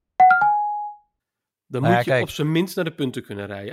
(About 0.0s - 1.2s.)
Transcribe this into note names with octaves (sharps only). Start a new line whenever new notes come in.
F#5
F6
G#5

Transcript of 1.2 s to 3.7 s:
Dan Nou moet ja, je kijk, op zijn minst naar de punten kunnen rijden.